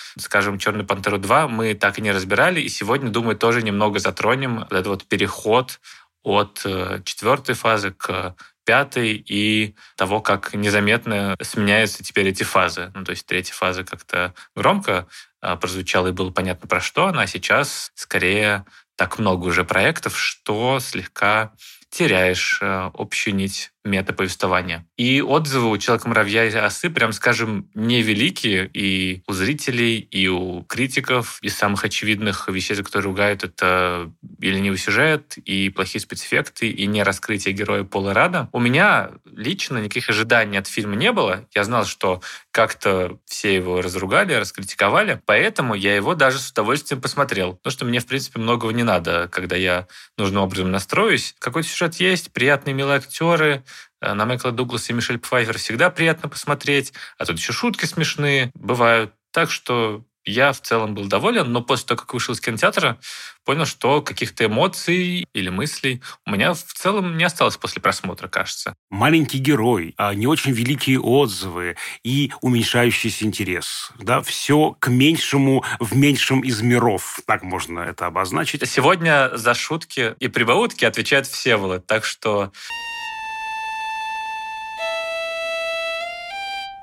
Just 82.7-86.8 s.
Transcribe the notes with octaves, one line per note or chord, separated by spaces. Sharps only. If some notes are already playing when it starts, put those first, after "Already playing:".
Already playing: A#5
A5
E5
F5
G5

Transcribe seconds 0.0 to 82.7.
Скажем, «Черный пантеру 2» мы так и не разбирали, и сегодня, думаю, тоже немного затронем этот вот переход от э, четвертой фазы к пятой и того, как незаметно сменяются теперь эти фазы. Ну, то есть третья фаза как-то громко а, прозвучала и было понятно про что она, а сейчас скорее так много уже проектов, что слегка теряешь э, общую нить метаповествования. И отзывы у «Человека-муравья» и «Осы», прям скажем, невеликие и у зрителей, и у критиков. Из самых очевидных вещей, за которые ругают, это и ленивый сюжет, и плохие спецэффекты, и не раскрытие героя Пола Рада. У меня лично никаких ожиданий от фильма не было. Я знал, что как-то все его разругали, раскритиковали, поэтому я его даже с удовольствием посмотрел. Потому что мне, в принципе, многого не надо, когда я нужным образом настроюсь. Какой-то сюжет есть, приятные, милые актеры, на Майкла Дугласа и Мишель Пфайфер всегда приятно посмотреть, а тут еще шутки смешные бывают. Так что я в целом был доволен, но после того, как вышел из кинотеатра, понял, что каких-то эмоций или мыслей у меня в целом не осталось после просмотра, кажется. Маленький герой, а не очень великие отзывы и уменьшающийся интерес. Да, все к меньшему в меньшем из миров. Так можно это обозначить. Сегодня за шутки и прибаутки отвечает Всеволод, так что